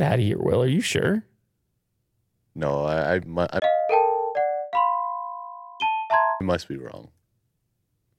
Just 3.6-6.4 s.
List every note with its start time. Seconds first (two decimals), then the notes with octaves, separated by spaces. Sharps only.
3.62 D#5 F5
3.89 A4 A#4 G5 A5
4.35 D5 F#5
4.73 F5 B5 C6
5.80 A5 D#7 G7
6.10 E5 A5 A#5 C6 G#6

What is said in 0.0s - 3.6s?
out of here, Will. Are you sure? No, I I, I